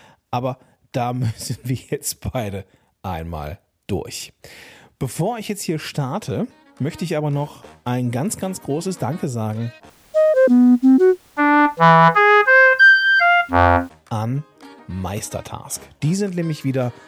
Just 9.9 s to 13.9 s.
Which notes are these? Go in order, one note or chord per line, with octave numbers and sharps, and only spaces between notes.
D#5
C5
B3
C4
F#4
D4
E3
G#4
C5
G6
F5
F2